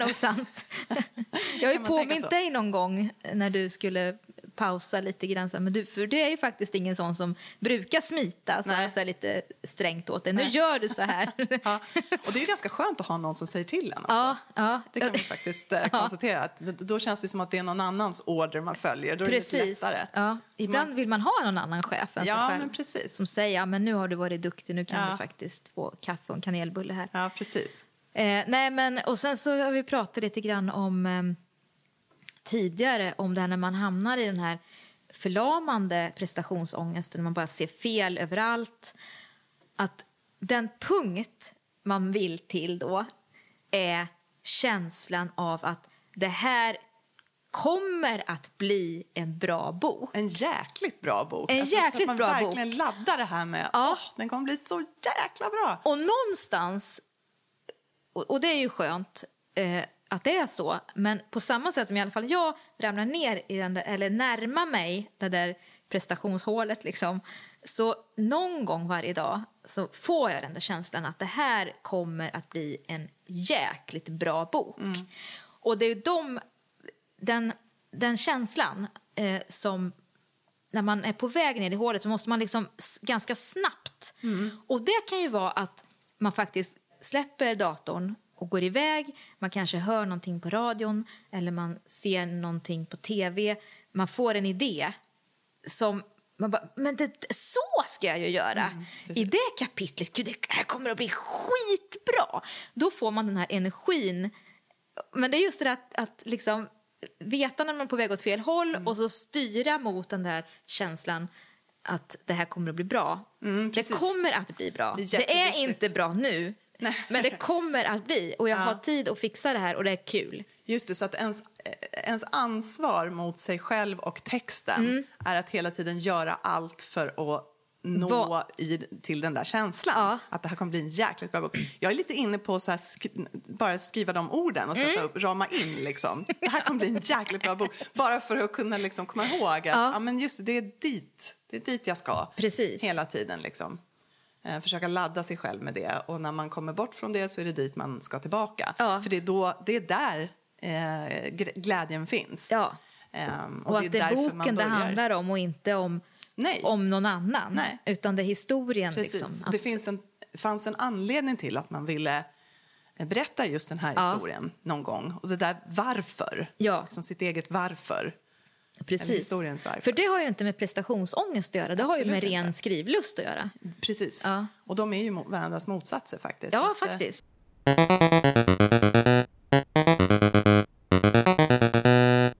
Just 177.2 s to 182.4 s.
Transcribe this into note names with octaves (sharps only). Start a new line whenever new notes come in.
C#3
E3
F#3
E3
E3
C#3
A#2
F#2
G#2
A#2
G#2
A#2
B2
C#3
D#3
E3
F#2
G#2
G#2
G#2
G#2
F#2
G#2
A#2
F#3
D#3
B2
A#2
A#2
B2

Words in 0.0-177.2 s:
nog sant. Jag har ju påmint dig någon gång när du skulle pausa lite grann. Men du, för du är ju faktiskt ingen sån som brukar smita så här, lite strängt åt dig. Nu gör du så här. Ja. Och det är ju ganska skönt att ha någon som säger till en också. Ja, ja. Det kan vi faktiskt eh, konstatera. Att då känns det som att det är någon annans order man följer. Då är det lite Precis. lättare. Ja. Ibland man- vill man ha någon annan chef än Ja, sig själv. men precis. Som säger, ja, men nu har du varit duktig, nu kan du faktiskt få kaffe och en kanelbulle här. Ja, precis. Eh, nej, men och sen så har vi pratat lite grann om eh, tidigare om det här när man hamnar i den här förlamande prestationsångesten, när man bara ser fel överallt. Att den punkt man vill till då är känslan av att det här kommer att bli en bra bok. En jäkligt bra bok. En så jäkligt att man bra verkligen laddar det här med, Ja. åh, den kommer bli så jäkla bra. Och någonstans, och, och det är ju skönt eh, att det är så, men på samma sätt som i alla fall jag ramlar ner i den där, eller närmar mig det där prestationshålet liksom, så någon gång varje dag så får jag den där känslan att det här kommer att bli en jäkligt bra bok. Och det är de, den, den känslan eh, som när man är på väg ner i hålet så måste man liksom ganska snabbt. Och det kan ju vara att man faktiskt släpper datorn och går iväg. Man kanske hör någonting på radion eller man ser någonting på tv. Man får en idé som man bara, men det, så ska jag ju göra. I det kapitlet, gud, det här kommer att bli skitbra. Då får man den här energin men det är just det att, att liksom veta när man är på väg åt fel håll och så styra mot den där känslan att det här kommer att bli bra. det precis. kommer att bli bra. Det är Det är inte bra nu, Nej. men det kommer att bli. Och jag Ja. har tid att fixa det här och det är kul. Just det, så att ens, ens ansvar mot sig själv och texten Mm. är att hela tiden göra allt för att nå Va- i, till den där känslan. Ja. Att det här kommer bli en jäkligt bra bok. Jag är lite inne på så här bara skriva de orden och sätta Mm. upp, rama in liksom. Det här kommer bli en jäkligt bra bok. Bara för att kunna liksom komma ihåg att Ja. ja. men just det, det är dit, det är dit jag ska. Precis. Hela tiden liksom. Eh, försöka ladda sig själv med det. Och när man kommer bort från det så är det dit man ska tillbaka. Ja. För det är, då, det är där eh, glädjen finns. Ja. Ehm, Och, att det är därför man boken det handlar om och inte om, Nej. om någon annan. Nej. Utan det är historien. Precis. Liksom, Det att, finns en, fanns en anledning till att man ville eh, berätta just den här Ja. historien någon gång. Och det där varför. Ja. Liksom sitt eget varför. Precis. För det har ju inte med prestationsångest att göra. Det har ju Absolut med ren inte. skrivlust att göra. Precis. Ja. Och de är ju varandras motsatser faktiskt. Ja, Så att, eh, faktiskt.